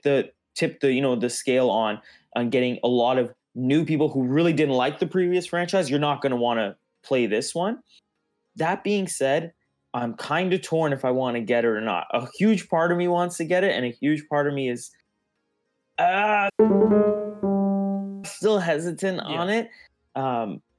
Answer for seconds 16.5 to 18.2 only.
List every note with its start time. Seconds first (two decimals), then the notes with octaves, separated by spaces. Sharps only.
16.59 A3
16.70 G3
16.81 A3
16.91 G#3
17.43 G3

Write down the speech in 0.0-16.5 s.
the tip the, you know, the scale on on getting a lot of new people who really didn't like the previous franchise. You're not going to want to play this one. That being said, I'm kind of torn if I want to get it or not. A huge part of me wants to get it, and a huge part of me is uh